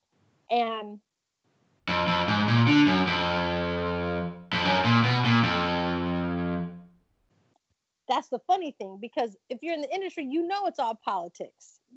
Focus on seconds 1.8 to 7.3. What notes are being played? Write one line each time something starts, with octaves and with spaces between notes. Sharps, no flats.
F2
F2
G#2
A#2
D3
F#2
F2
F2
F#2
A#2
B2
A#2
F2